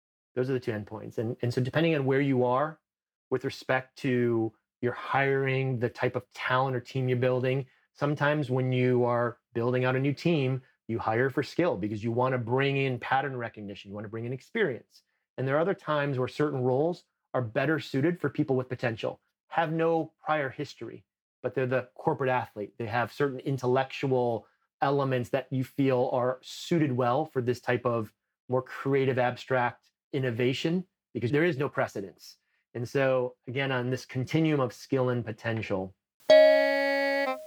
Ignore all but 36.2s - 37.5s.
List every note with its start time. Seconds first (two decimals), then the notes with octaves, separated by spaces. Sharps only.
36.30 C#4 D#5
37.26 C4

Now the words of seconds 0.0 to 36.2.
Those are the two endpoints. And, and so depending on where you are with respect to your hiring, the type of talent or team you're building, sometimes when you are building out a new team, you hire for skill because you want to bring in pattern recognition, you want to bring in experience. And there are other times where certain roles are better suited for people with potential, have no prior history, but they're the corporate athlete. They have certain intellectual elements that you feel are suited well for this type of more creative, abstract innovation because there is no precedence. And so, again, on this continuum of skill and potential,